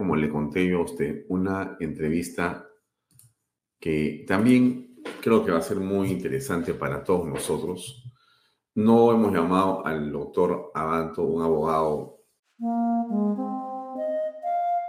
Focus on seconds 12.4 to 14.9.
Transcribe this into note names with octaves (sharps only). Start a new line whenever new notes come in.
A#3
G#3
C4
D#5
F5